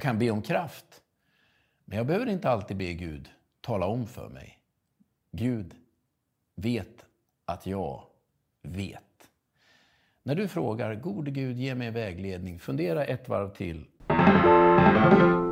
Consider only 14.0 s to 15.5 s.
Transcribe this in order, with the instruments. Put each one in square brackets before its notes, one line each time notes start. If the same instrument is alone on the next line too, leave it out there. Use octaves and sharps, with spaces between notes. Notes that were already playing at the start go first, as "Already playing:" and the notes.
[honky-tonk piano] E2
F2
G2
F2
[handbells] F4 A4 D5 A5
[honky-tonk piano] F2
G2
A2
F3
[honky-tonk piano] G3 [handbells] C4 F4 A4
[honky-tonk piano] F3